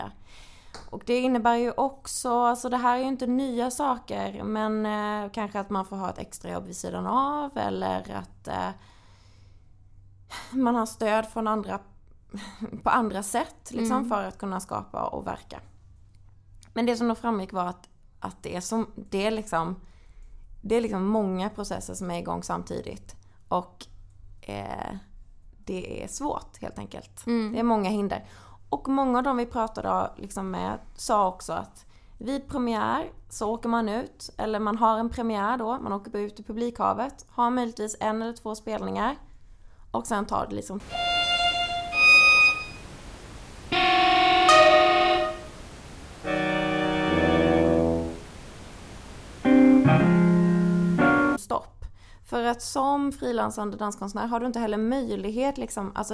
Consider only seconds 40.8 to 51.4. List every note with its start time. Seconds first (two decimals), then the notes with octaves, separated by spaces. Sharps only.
40.95 F5
41.95 D#6
43.72 F4 F#4
44.49 D#5
46.24 D#3 F#3 D5
47.09 E2
49.45 C4 D4 G4
49.85 C#3 F3 A#3 D#5 G5
50.00 F3 G#3
50.98 B3 D4 F#4 A#4 C#5 F5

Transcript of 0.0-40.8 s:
säga. Och det innebär ju också, alltså det här är ju inte nya saker men eh, kanske att man får ha ett extrajobb vid sidan av eller att eh, man har stöd från andra på andra sätt liksom Mm. för att kunna skapa och verka. Men det som då framgick var att, att det, är som, det, är liksom, det är liksom många processer som är igång samtidigt. Och eh, det är svårt helt enkelt. Mm. Det är många hinder. Och många av dem vi pratade liksom med sa också att vid premiär så åker man ut, eller man har en premiär då, man åker ut i publikhavet, har möjligtvis en eller två spelningar och sen tar det liksom